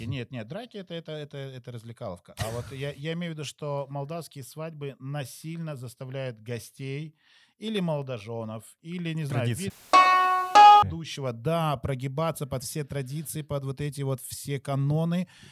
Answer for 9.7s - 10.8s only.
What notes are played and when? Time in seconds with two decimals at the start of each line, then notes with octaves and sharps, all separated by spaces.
9.93 F#4
10.55 G#4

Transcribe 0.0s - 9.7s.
Нет, нет, драки это, это, это, это развлекаловка. А вот я, я имею в виду, что молдавские свадьбы насильно заставляют гостей или молодоженов, или, не знаю, Традиции.